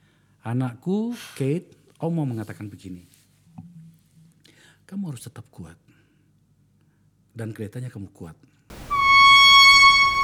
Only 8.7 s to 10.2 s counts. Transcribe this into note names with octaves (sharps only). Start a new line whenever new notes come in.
C#6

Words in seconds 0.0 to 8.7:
Anakku Kate, Om mau mengatakan begini. Kamu harus tetap kuat. Dan kelihatannya kamu kuat.